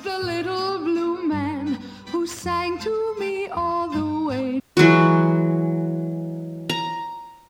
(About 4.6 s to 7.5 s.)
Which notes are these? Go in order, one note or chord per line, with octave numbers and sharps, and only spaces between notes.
E3 F#3 G#3 F#4
A#5